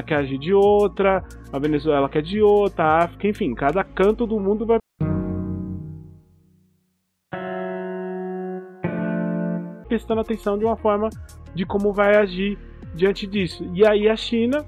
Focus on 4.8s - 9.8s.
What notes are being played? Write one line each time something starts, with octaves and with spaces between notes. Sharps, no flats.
F1 F#2 D#3
F#3 F4 E5
F3 A3 D4